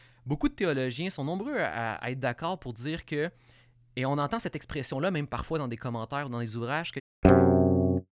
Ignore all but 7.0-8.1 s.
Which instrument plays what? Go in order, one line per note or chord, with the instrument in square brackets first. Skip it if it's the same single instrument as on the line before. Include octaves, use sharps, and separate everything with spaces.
[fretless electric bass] F#2 C3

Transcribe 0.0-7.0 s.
beaucoup de théologiens sont nombreux à, à être d'accord pour dire que, et on entend cette expression-là même parfois dans des commentaires ou dans des ouvrages, que